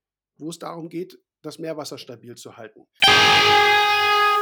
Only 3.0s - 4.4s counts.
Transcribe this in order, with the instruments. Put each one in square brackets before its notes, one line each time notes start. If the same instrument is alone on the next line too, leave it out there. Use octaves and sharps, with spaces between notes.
[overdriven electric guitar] G#4 G5